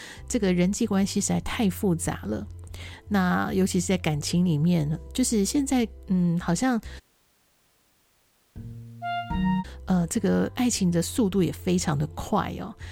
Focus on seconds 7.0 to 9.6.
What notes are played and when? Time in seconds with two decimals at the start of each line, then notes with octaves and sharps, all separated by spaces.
8.56 A#2
9.02 F5
9.30 D#3 F#3 A#5